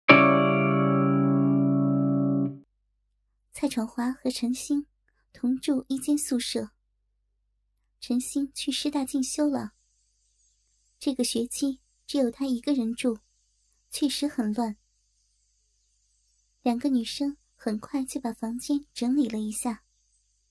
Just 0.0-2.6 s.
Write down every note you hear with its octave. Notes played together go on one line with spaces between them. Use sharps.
C#3 G3 C#4 E4 C#5 D5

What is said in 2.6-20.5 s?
蔡闯华和陈星同住一间宿舍。陈星去师大进修了，这个学期只有他一个人住，确实很乱。两个女生很快就把房间整理了一下。